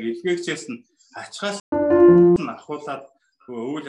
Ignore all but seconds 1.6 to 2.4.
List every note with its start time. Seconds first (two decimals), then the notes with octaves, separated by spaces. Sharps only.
1.72 D4
1.90 F4
2.08 F3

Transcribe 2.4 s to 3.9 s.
нь ахуулаад үйл